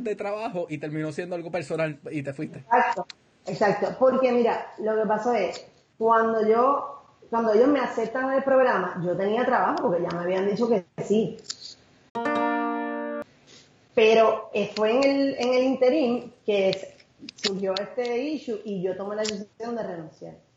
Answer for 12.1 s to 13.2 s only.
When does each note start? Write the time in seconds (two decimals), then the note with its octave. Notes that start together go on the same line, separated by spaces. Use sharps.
12.15 A#3
12.25 D4
12.35 A#3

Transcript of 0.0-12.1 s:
de trabajo y terminó siendo algo personal y te fuiste. Exacto, exacto. Porque mira, lo que pasó es, cuando yo, cuando ellos me aceptan en el programa, yo tenía trabajo porque ya me habían dicho que sí.